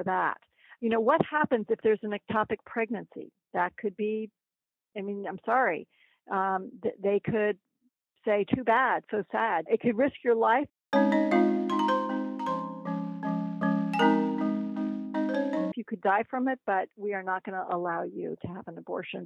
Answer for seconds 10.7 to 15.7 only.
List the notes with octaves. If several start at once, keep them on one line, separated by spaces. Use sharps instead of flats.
G#3 C4 C#4 D#4 C#5
D#4 D#5
G#3 C4 D#4 F4 F5
G#3 C4 D#4 C6
A#5
C5 C6
G#3 C4 D#4
A#5
F3 G#3 C#4 C5 C6
F3 G#3 C#4
F3 G#3 C#4
F3 G#3 C#4
G#5
G#3 C4 D#4 A#4 A#5
G#3 C4 D#4
G#3 C4 D#4
G#3 C4 D#4 D#5
C5
C#4 C#5
F#3 C#4 D#4 D#5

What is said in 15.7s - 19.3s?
You could die from it, but we are not going to allow you to have an abortion